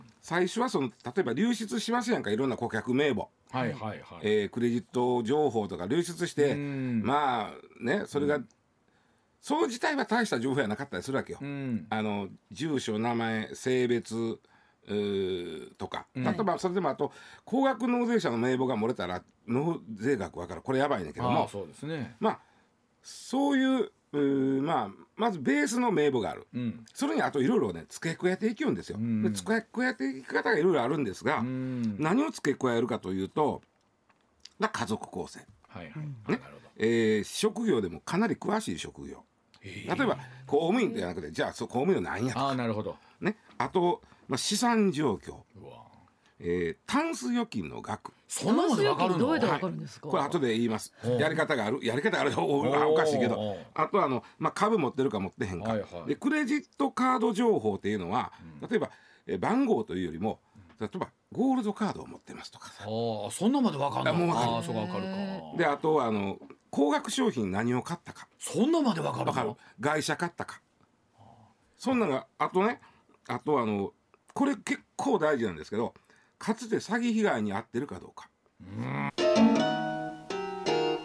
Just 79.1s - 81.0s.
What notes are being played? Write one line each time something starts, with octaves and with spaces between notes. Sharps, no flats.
F4 A4 A#4 D#5 E5
A3 A#3 C#4
D#3 F#5
F#3 G4
D#3 F4 F#4 G#4 A#4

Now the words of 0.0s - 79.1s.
最初はその例えば流出しますやんかいろんな顧客名簿、はいはいはい、えークレジット情報とか流出して、うん。まあねそれが、その自体は大した情報やなかったりするわけよ。うん。あの住所名前性別とか。例えばそれでもあと高額納税者の名簿が漏れたら納税額分かる。これやばいねんけども。そうですね。まあそういううーまあまずベースの名簿がある、うん。それにあといろいろね付け加えていくんですよ。ん。で付け加えていき方がいろいろあるんですが、うん。何を付け加えるかというとまあ家族構成、はいはい、あなるほど。えー職業でもかなり詳しい職業。例例えば公務員じゃなくてじゃあ公務員は何やとああなるほど。ね、あと、まあ、資産状況、えー、タンス預金の額。そんなまでわかるの？どうやってわかるんですか、これ後で言います。やり方がある。やり方がある。おおあおかしいけど。あとはあの、まあ、株持ってるか持ってへんか、はいはい。でクレジットカード情報っていうのは、例えば、えー番号というよりも例えばゴールドカードを持ってますとかさ。ああそんなまでわかんないあもうわかる。ああそうかわかるか。であとはあの高額商品何を買ったか。そんなまでわかるわかる。外車買ったか。そんなのがあとねあとあのこれ結構大事なんですけどかつて詐欺被害に遭ってるかどうか、そ